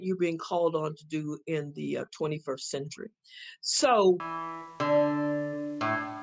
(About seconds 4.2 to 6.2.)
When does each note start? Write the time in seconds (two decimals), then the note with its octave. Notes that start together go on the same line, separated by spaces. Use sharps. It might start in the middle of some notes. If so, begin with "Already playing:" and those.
Already playing: E3
4.80 D3
5.81 A2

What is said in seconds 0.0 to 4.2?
you're being called on to do in the uh, 21st century. So